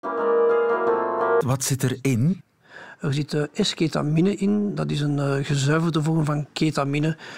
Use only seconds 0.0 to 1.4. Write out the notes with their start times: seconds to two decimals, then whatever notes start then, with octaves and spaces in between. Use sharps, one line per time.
0.03 E3 A#3 C#4 G4
0.17 G#3 A#4 D5
0.49 G#4 F5
0.69 E3 F#3 A#3
0.87 A#2 A3 C4 F4
1.18 A#2 F#3 A#3 B5